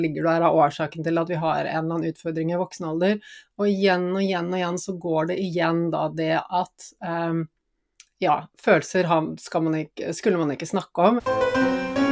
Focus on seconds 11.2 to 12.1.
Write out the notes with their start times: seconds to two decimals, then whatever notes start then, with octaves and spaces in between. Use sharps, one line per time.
11.26 A2 C5
11.41 B4
11.54 C4 C5
11.61 F#3
11.96 A2 C#4 C#5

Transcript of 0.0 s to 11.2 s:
ligger der av årsaken til at vi har en eller annen utfordring i voksen alder. Og igjen og igjen og igjen så går det igjen da det at um, ja, følelser man ikke, skulle man ikke snakke om.